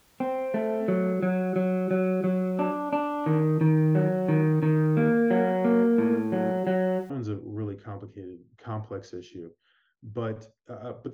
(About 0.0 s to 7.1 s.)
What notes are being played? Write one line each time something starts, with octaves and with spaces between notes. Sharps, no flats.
C4
A3
F#3
F#3
F#3
F#3
F#3
D4
D4
D#3
D#3
F#3
D#3
D#3
A#3
F#3
A#3
A2
F#3
F#3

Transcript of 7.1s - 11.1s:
one's a really complicated, complex issue. But uh, but